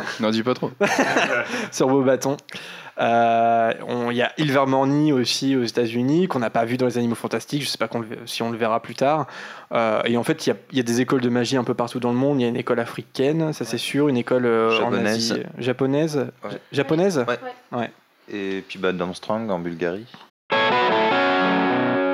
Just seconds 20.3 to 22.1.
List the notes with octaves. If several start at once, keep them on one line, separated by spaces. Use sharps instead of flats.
B2 A4 C#5
F#4 B4
F#3 A3
E4 A4
B2 C#4 F#4
F#3 A3
B2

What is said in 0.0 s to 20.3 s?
N'en dis pas trop. sur Beaubaton. Euh, Il y a Ilvermorny aussi aux États-Unis, qu'on n'a pas vu dans les Animaux Fantastiques. Je sais pas si on le verra plus tard. Euh, et en fait, il y, a, il y a des écoles de magie un peu partout dans le monde. Il y a une école africaine, ça c'est sûr, une école euh, en Japonaise. Asie. Japonaise? Ouais. Japonaise? Ouais. Ouais. Et puis bah, Darmstrang en Bulgarie.